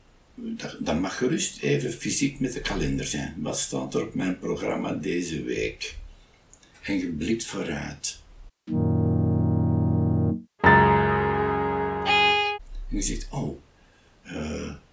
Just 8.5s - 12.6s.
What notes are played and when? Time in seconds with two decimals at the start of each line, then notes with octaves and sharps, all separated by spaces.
8.69 F#2 A#2 D#3
10.64 C#2 F#2 G#4 A#5 A6
12.06 G#4